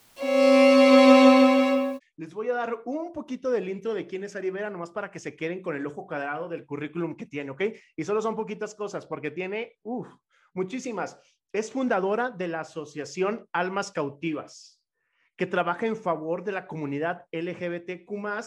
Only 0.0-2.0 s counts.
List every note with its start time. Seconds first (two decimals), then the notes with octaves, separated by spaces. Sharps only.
0.22 C4 C#5